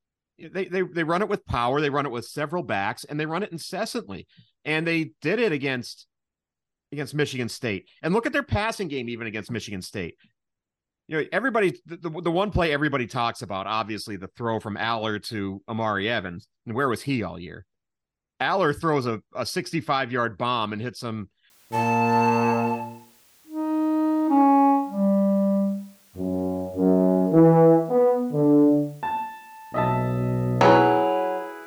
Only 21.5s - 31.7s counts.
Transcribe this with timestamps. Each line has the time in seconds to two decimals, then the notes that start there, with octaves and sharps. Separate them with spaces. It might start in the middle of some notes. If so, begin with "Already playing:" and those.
21.72 A#2 A5
23.47 D#4
24.30 C#4
24.89 G3
26.16 F#2
26.76 F#2
27.31 E3
27.89 B3
28.33 D3
29.03 A5
29.74 B1 D#5 E5 A5
30.61 F#3 E4 G#4 B4